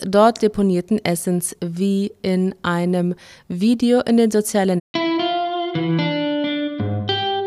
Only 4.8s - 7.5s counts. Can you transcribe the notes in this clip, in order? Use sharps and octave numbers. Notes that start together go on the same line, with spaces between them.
E4
F4
E3
D4
D4
G#2
G4